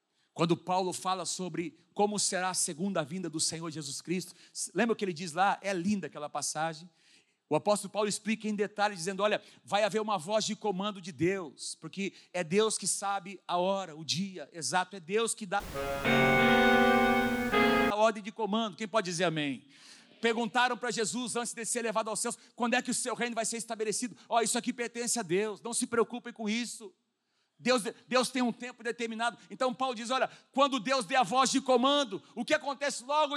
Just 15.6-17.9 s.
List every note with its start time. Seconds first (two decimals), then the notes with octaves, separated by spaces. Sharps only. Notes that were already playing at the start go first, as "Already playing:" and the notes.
15.74 C#3
16.05 C#3 A3 A#3 G4 C5 F#5
16.39 A#3 B3
17.52 A3 A#3 C4 G#4